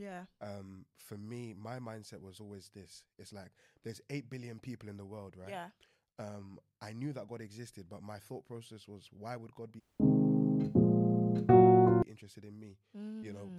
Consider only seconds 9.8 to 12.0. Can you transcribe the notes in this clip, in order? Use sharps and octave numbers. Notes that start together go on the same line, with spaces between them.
C3 D#3 G#3
A#2 F3 G#3
A#2 F#3 F#4
F4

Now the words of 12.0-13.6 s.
interested in me? You know, Mm.